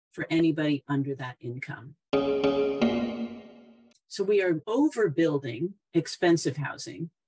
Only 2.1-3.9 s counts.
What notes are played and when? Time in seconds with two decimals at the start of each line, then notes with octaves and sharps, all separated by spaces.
2.13 C#3
2.44 C#3
2.82 A#2